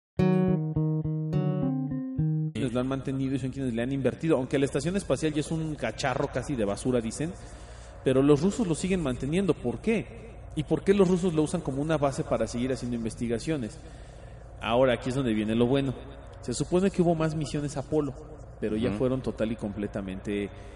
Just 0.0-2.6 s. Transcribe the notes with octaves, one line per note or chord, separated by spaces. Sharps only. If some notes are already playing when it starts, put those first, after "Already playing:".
D#3 F#3
D#3
D#3
D#3
D3 F#3
C4
C4
D#3